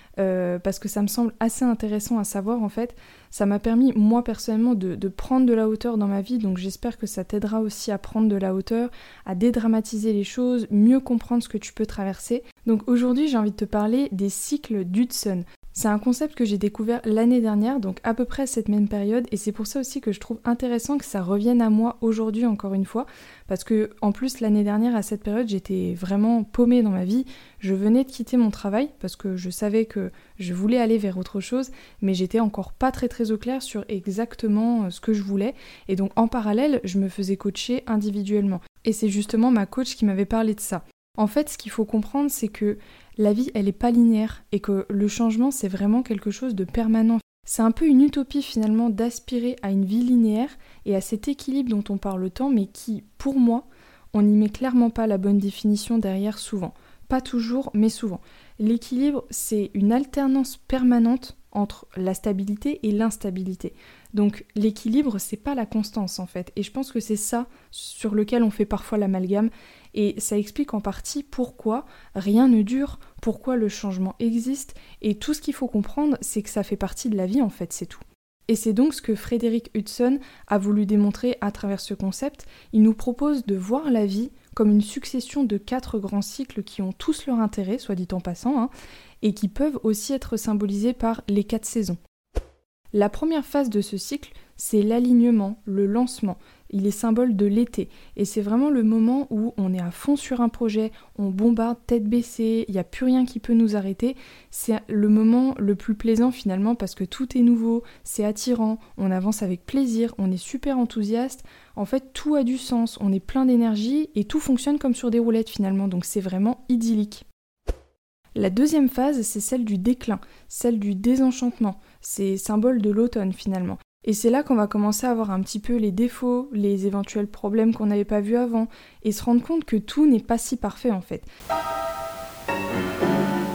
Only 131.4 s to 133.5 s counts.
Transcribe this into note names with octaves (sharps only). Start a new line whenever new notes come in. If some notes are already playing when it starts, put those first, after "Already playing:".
E5 G5 A#5 D#6
G2 C#5 A#5 A#6 E7
F#2 A#2
D3 F3 G3 A3 C#4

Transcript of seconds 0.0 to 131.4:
euh, parce que ça me semble assez intéressant à savoir en fait. Ça m'a permis moi personnellement de, de, prendre de la hauteur dans ma vie, donc j'espère que ça t'aidera aussi à prendre de la hauteur, à dédramatiser les choses, mieux comprendre ce que tu peux traverser. Donc aujourd'hui j'ai envie de te parler des cycles d'Hudson. C'est un concept que j'ai découvert l'année dernière, donc à peu près cette même période, et c'est pour ça aussi que je trouve intéressant que ça revienne à moi aujourd'hui encore une fois, parce que en plus l'année dernière à cette période j'étais vraiment paumée dans ma vie, je venais de quitter mon travail parce que je savais que je voulais aller vers autre chose, mais j'étais encore pas très très au clair sur exactement euh, ce que je voulais, et donc en parallèle je me faisais coacher individuellement. Et c'est justement ma coach qui m'avait parlé de ça. En fait, ce qu'il faut comprendre, c'est que la vie, elle n'est pas linéaire et que le changement, c'est vraiment quelque chose de permanent. C'est un peu une utopie finalement d'aspirer à une vie linéaire et à cet équilibre dont on parle tant, mais qui, pour moi, on n'y met clairement pas la bonne définition derrière souvent. Pas toujours, mais souvent. L'équilibre, c'est une alternance permanente entre la stabilité et l'instabilité. Donc l'équilibre, c'est pas la constance en fait. Et je pense que c'est ça sur lequel on fait parfois l'amalgame. Et ça explique en partie pourquoi rien ne dure, pourquoi le changement existe. Et tout ce qu'il faut comprendre, c'est que ça fait partie de la vie en fait, c'est tout. Et c'est donc ce que Frédéric Hudson a voulu démontrer à travers ce concept. Il nous propose de voir la vie comme une succession de quatre grands cycles qui ont tous leur intérêt, soit dit en passant, hein, et qui peuvent aussi être symbolisés par les quatre saisons. La première phase de ce cycle, c'est l'alignement, le lancement. Il est symbole de l'été. Et c'est vraiment le moment où on est à fond sur un projet, on bombarde tête baissée, il n'y a plus rien qui peut nous arrêter. C'est le moment le plus plaisant finalement parce que tout est nouveau, c'est attirant, on avance avec plaisir, on est super enthousiaste. En fait, tout a du sens, on est plein d'énergie et tout fonctionne comme sur des roulettes finalement. Donc c'est vraiment idyllique. La deuxième phase, c'est celle du déclin, celle du désenchantement. C'est symbole de l'automne finalement. Et c'est là qu'on va commencer à voir un petit peu les défauts, les éventuels problèmes qu'on n'avait pas vus avant, et se rendre compte que tout n'est pas si parfait en fait.